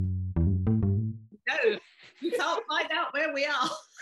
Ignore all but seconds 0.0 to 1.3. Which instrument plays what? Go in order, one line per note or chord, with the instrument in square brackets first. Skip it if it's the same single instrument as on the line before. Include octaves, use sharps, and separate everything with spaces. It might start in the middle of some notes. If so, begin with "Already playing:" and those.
Already playing: [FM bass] F#2
E2
G2
F#2
A2
G2
A2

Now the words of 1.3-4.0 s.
no, you can't find out where we are.